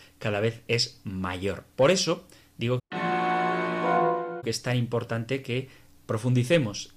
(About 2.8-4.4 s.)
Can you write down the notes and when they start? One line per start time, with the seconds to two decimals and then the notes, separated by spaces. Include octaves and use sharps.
2.93 F3 D4 F#4 F#5
3.83 F4 B4